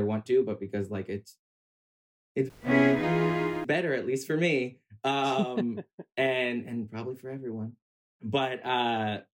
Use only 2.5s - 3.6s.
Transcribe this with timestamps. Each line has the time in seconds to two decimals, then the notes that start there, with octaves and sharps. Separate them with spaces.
2.64 C3 B3 C#4 E4 G#4
3.01 E3 D#4 F4 G#4